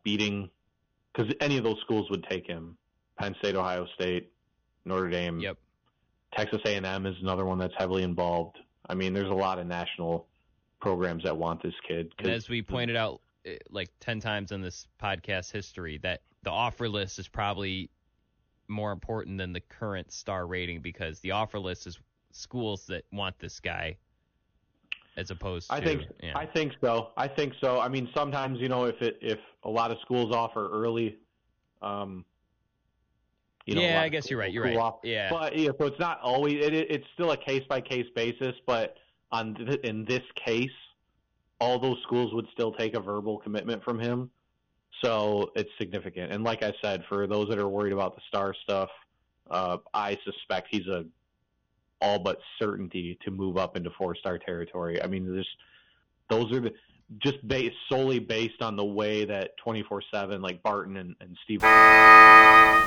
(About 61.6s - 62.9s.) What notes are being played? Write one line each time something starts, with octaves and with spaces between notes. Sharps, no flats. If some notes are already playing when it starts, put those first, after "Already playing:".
A2 D#5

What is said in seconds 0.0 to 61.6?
beating because any of those schools would take him. Penn State, Ohio State, Notre Dame. Yep. Texas A&M is another one that's heavily involved. I mean, there's a lot of national programs that want this kid. And as we pointed out eh, like 10 times in this podcast history that the offer list is probably more important than the current star rating because the offer list is schools that want this guy as opposed to I think yeah. I think so. I think so. I mean sometimes, you know, if it if a lot of schools offer early um you know, yeah, I guess you're right. You're right. Off. Yeah, but yeah, so it's not always. It, it's still a case by case basis. But on th- in this case, all those schools would still take a verbal commitment from him. So it's significant. And like I said, for those that are worried about the star stuff, uh, I suspect he's a all but certainty to move up into four star territory. I mean, just those are the just based solely based on the way that 24 7, like Barton and, and Steve